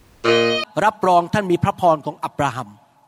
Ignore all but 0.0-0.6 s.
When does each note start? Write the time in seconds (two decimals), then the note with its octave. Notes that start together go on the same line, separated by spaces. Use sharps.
0.24 A#2 D#5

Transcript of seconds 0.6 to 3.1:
รับรองท่านมีพระพรของอับราฮัม